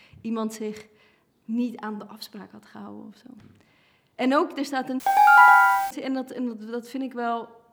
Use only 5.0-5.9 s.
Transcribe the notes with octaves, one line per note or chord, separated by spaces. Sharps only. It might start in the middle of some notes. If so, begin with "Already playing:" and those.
G5
G#5
F6
B5
G5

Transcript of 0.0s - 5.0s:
iemand zich niet aan de afspraak had gehouden of zo. En ook, er staat een.